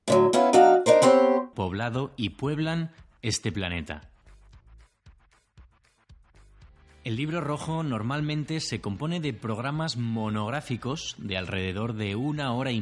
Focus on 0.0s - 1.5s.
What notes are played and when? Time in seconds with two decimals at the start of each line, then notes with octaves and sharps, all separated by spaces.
0.08 A2 D3 F#3
0.33 B3 C#4 E4 F4
0.53 F#3 D4 D#4 F#4 F5
0.86 D4 D#4 A#4 C5
1.02 B3 C4 G4 C5 C#5